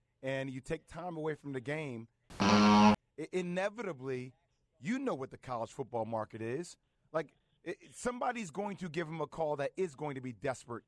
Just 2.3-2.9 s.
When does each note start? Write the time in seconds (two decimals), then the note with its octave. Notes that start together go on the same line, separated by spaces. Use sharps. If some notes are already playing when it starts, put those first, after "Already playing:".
2.41 G2
2.48 G#2